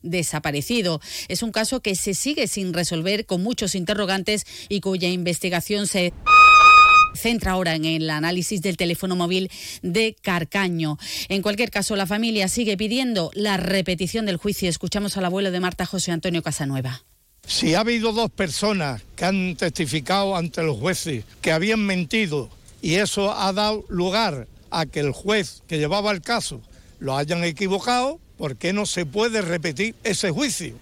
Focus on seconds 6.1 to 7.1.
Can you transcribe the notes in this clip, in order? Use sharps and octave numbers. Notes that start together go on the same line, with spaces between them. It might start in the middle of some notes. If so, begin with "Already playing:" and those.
D#6
D#6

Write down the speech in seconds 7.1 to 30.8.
centra ahora en el análisis del teléfono móvil de Carcaño. En cualquier caso, la familia sigue pidiendo la repetición del juicio. Escuchamos al abuelo de Marta, José Antonio Casanueva. Si ha habido dos personas que han testificado ante los jueces que habían mentido y eso ha dado lugar a que el juez que llevaba el caso lo hayan equivocado, ¿por qué no se puede repetir ese juicio?